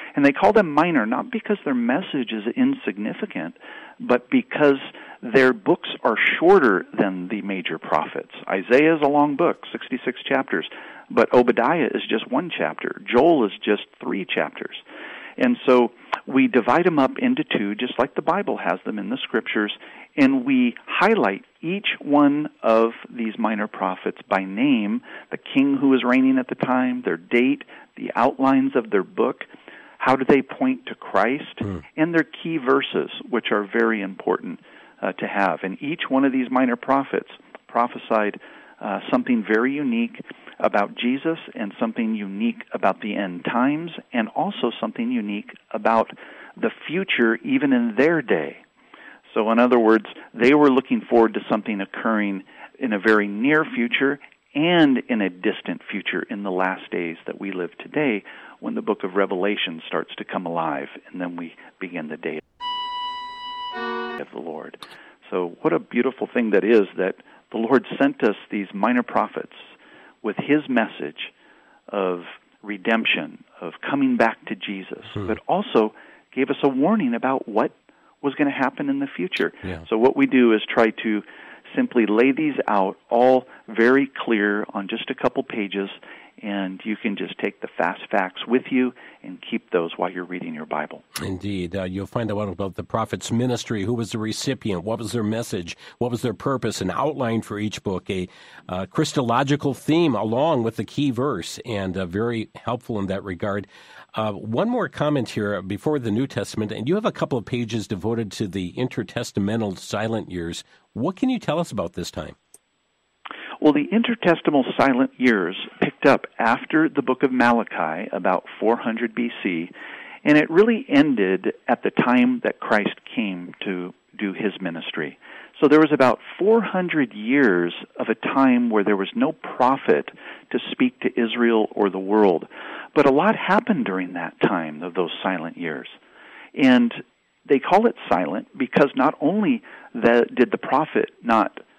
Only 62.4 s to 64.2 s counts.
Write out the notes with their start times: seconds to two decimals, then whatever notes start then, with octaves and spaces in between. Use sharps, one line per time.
62.60 B5
63.73 A#3 F#4